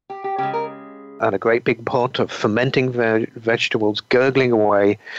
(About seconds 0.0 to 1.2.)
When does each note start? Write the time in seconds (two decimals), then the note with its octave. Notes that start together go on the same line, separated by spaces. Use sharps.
0.10 G4
0.24 G4
0.38 C#3 G#3 G4
0.54 A#4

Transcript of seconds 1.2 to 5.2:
and a great big pot of fermenting ve- vegetables gurgling away,